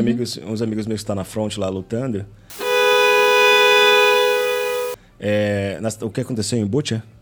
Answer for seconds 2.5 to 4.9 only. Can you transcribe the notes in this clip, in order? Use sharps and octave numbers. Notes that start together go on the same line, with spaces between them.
G#4 B4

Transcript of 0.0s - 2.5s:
amigos, uns amigos meus que estão na fronte lá lutando,